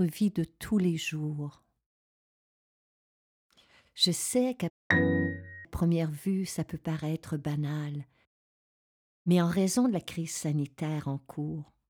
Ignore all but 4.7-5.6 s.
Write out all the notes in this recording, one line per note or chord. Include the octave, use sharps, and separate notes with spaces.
F#2 E3 B3 A#6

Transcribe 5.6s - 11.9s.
première vue ça peut paraître banal, mais en raison de la crise sanitaire en cours,